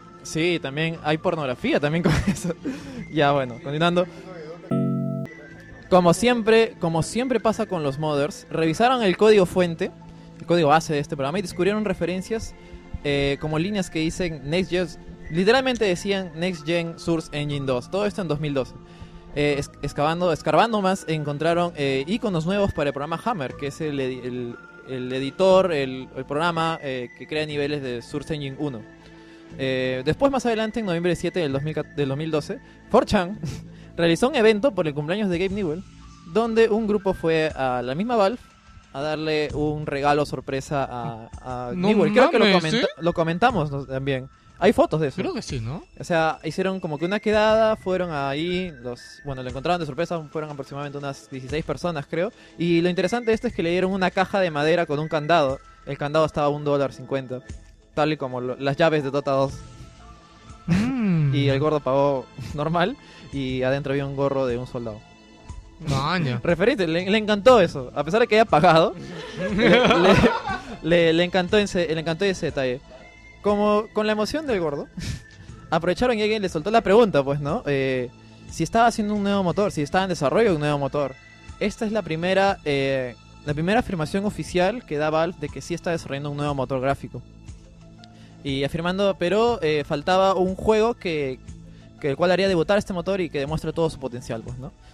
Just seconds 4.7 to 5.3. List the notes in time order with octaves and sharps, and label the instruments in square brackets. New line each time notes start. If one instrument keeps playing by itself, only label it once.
[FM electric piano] C#3 F#3 A#3 E5